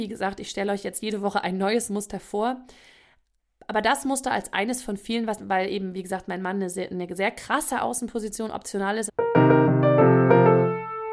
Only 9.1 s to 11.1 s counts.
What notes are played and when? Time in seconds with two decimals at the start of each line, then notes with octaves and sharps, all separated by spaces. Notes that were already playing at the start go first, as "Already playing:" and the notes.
9.19 A#4
9.35 C3 D#3 A#4
9.50 A#4
9.66 C3 D#3
9.83 D5
9.98 C3 F3 A4
10.30 C3 F3 A#4
10.46 A4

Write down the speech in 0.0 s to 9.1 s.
Wie gesagt, ich stelle euch jetzt jede Woche ein neues Muster vor. Aber das Muster als eines von vielen, was, weil eben, wie gesagt, mein Mann eine sehr, eine sehr krasse Außenposition optional ist.